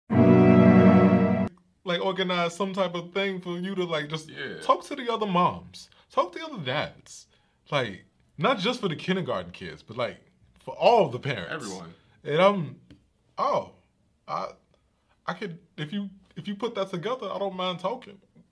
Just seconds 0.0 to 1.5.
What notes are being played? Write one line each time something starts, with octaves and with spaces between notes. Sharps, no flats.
G2 B2 F#3 A#3 E5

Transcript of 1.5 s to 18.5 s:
like organize some type of thing for you to like just Yeah. talk to the other moms, talk to the other dads, like not just for the kindergarten kids, but like for all the parents, Everyone. And I'm, oh, I, I could if you if you put that together, I don't mind talking.